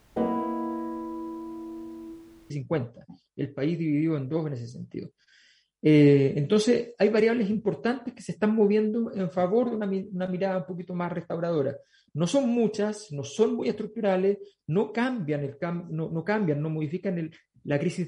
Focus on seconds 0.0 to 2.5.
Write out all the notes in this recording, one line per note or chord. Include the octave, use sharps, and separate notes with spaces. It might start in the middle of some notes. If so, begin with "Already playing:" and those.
A#3 E4 B4 D#5 F#5